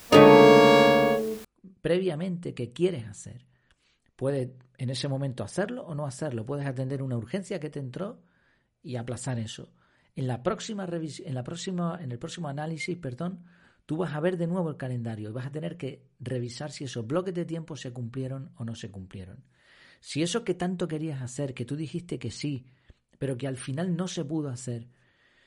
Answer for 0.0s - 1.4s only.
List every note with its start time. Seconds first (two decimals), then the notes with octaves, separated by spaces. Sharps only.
0.12 C#2 D3 A3 A#3 D#4 C#5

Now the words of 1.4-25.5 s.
previamente que quieres hacer. Puedes en ese momento hacerlo o no hacerlo. Puedes atender una urgencia que te entró y aplazar eso. En la próxima en la próxima, en el próximo análisis, perdón, tú vas a ver de nuevo el calendario y vas a tener que revisar si esos bloques de tiempo se cumplieron o no se cumplieron. Si eso que tanto querías hacer, que tú dijiste que sí, pero que al final no se pudo hacer,